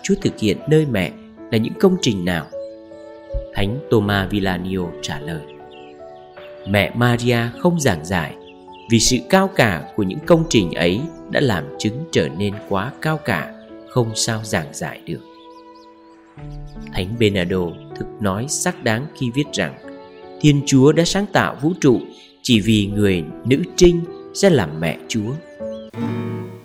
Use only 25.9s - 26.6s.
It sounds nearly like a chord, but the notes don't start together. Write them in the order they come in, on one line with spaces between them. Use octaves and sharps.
A2 A#3 D3 D#3 F#3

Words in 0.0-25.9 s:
Chúa thực hiện nơi mẹ là những công trình nào? Thánh Thomas Villanio trả lời, Mẹ Maria không giảng giải Vì sự cao cả của những công trình ấy Đã làm chứng trở nên quá cao cả, Không sao giảng giải được Thánh Benado thực nói xác đáng khi viết rằng Thiên Chúa đã sáng tạo vũ trụ, Chỉ vì người nữ trinh sẽ làm mẹ Chúa